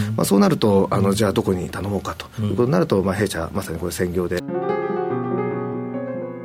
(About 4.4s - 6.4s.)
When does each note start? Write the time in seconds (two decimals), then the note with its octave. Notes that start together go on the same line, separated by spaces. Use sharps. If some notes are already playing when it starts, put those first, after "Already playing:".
Already playing: C#3
4.48 F3
4.54 F#4
4.62 G4
4.69 F3 G#4
4.82 G4
4.90 F3
4.96 F#4
5.10 B2 G4
5.24 G4
5.31 F#3
5.38 G#4
5.51 B2
5.72 B2
5.93 C4 C#5
6.07 C5
6.14 F3
6.22 B4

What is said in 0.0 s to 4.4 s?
まあ、そうなると、あのじゃあどこに頼もうかということになると、まあ、弊社、まさにこれ専業で。